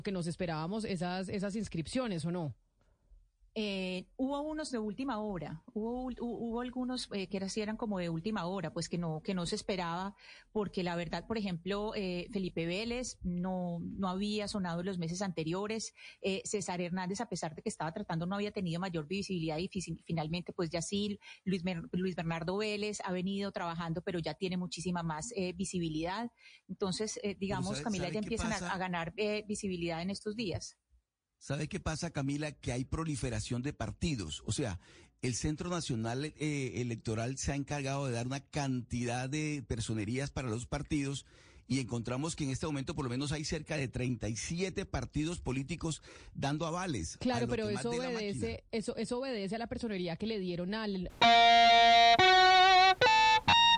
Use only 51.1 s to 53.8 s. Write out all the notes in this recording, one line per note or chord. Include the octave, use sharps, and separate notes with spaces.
A#4 F5
F#4
B4 A5
F#2 A#5